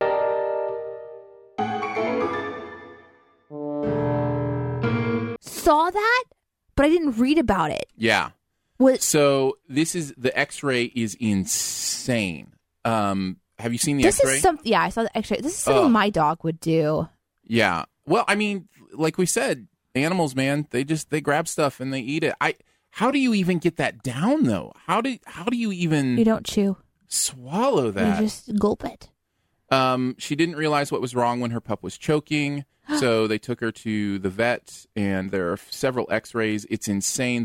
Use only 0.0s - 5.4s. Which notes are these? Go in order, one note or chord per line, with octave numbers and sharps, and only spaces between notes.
G4 A#4 D5 D#5 A5
A2 G#4 F#5 G5
C#6 C#7 D7
A#2 E4 A4 C7
B3 C#4 B4
F2 G#4 D6
A6
D3
E1 A3
A2 A#3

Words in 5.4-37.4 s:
saw that, but I didn't read about it. Yeah. Was So this is the X-ray is insane. Um, have you seen the this X-ray? is something? Yeah, I saw the X-ray. This is something Ugh. my dog would do. Yeah. Well, I mean, like we said, animals, man, they just they grab stuff and they eat it. I how do you even get that down though? How do how do you even You don't chew. swallow that? You just gulp it. Um, she didn't realize what was wrong when her pup was choking. So they took her to the vet, and there are several X-rays. It's insane.